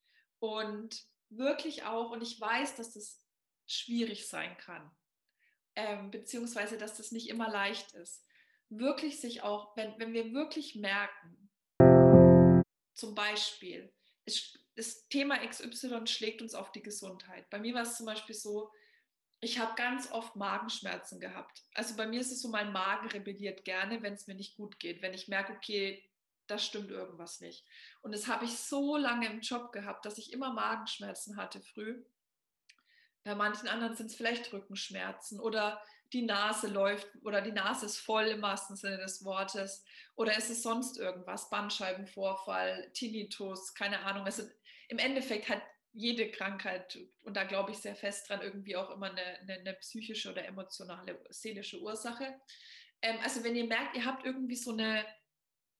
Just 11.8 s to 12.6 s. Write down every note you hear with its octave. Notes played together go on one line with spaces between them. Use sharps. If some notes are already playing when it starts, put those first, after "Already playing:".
Already playing: F2 C3 F3
F2